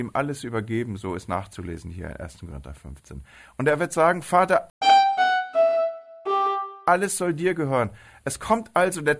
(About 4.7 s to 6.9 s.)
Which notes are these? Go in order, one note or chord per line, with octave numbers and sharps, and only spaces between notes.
G5
F#5
E5
G4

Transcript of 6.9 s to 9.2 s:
alles soll dir gehören. Es kommt also der